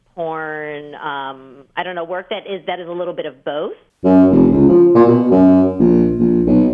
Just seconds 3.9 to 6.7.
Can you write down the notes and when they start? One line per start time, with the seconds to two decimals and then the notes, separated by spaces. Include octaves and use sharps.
4.04 F#2
4.31 F1
4.52 C#2
4.68 F3
4.95 A#2
5.08 B2
5.31 F#2
5.80 A#1
6.19 A#1
6.47 B1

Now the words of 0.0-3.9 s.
porn. Um, I don't know work that is that is a little bit of both.